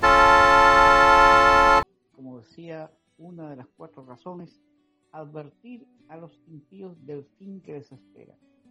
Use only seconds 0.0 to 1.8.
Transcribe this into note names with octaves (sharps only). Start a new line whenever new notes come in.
C#4 F4 A4 A5